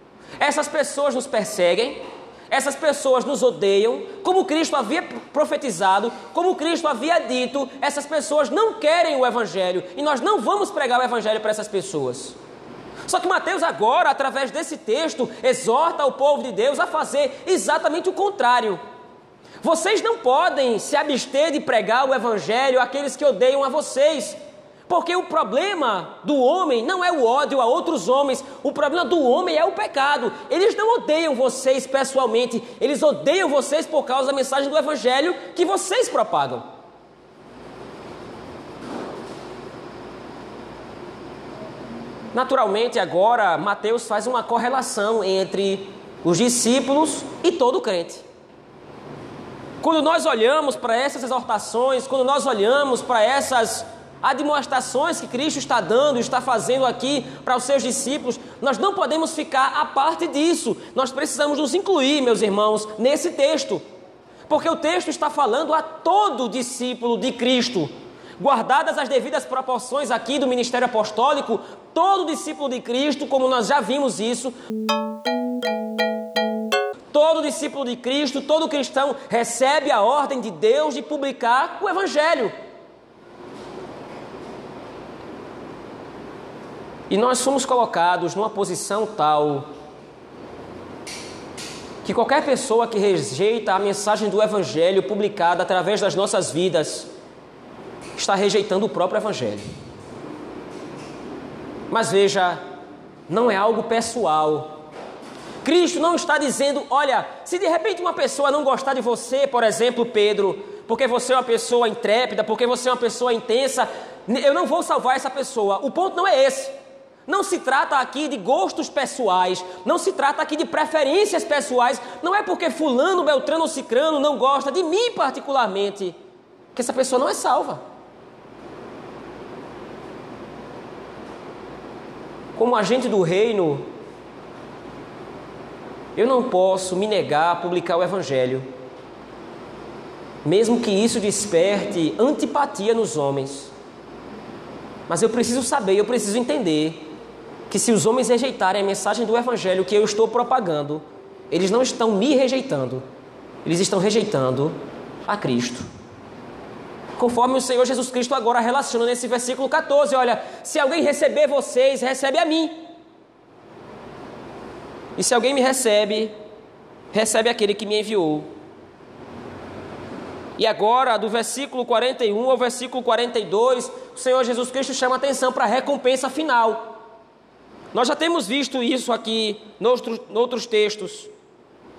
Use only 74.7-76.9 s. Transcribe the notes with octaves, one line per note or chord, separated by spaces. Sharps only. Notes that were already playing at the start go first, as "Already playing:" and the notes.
Already playing: A3
D5 A5 C#6 E6
B3 B4 E5 G#5
A3 B4 E5 G#5
B4 E5 G#5
A3 B4 E5 G#5
G#4 C#5 F#5 C#6 F#6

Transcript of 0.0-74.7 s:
Essas pessoas nos perseguem, essas pessoas nos odeiam, como Cristo havia profetizado, como Cristo havia dito, essas pessoas não querem o Evangelho e nós não vamos pregar o Evangelho para essas pessoas. Só que Mateus agora, através desse texto, exorta o povo de Deus a fazer exatamente o contrário. Vocês não podem se abster de pregar o evangelho àqueles que odeiam a vocês. Porque o problema do homem não é o ódio a outros homens, o problema do homem é o pecado. Eles não odeiam vocês pessoalmente, eles odeiam vocês por causa da mensagem do Evangelho que vocês propagam. Naturalmente, agora, Mateus faz uma correlação entre os discípulos e todo crente. Quando nós olhamos para essas exortações, quando nós olhamos para essas admoestações que Cristo está dando, está fazendo aqui para os seus discípulos, nós não podemos ficar à parte disso. Nós precisamos nos incluir, meus irmãos, nesse texto. Porque o texto está falando a todo discípulo de Cristo. Guardadas as devidas proporções aqui do ministério apostólico, todo discípulo de Cristo, como nós já vimos isso,